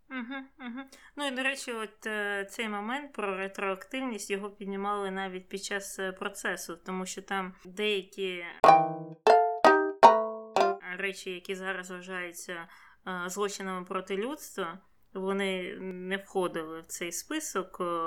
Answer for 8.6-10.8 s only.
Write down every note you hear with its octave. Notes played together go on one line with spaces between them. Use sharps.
D#3 E3 G5
A4 F5
D#4 G4
A3 B4 A#5
G3 F4